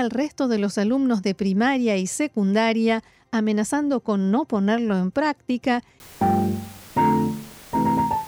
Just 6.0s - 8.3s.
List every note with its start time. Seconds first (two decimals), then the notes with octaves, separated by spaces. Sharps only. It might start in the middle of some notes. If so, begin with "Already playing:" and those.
6.21 G2 F3 A3 G5
6.96 F2 D3 A3 A#5
7.73 D2 C3 E3 A3 A#5
7.85 A#5
7.97 A#5
8.11 A5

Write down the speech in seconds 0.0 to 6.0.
al resto de los alumnos de primaria y secundaria, amenazando con no ponerlo en práctica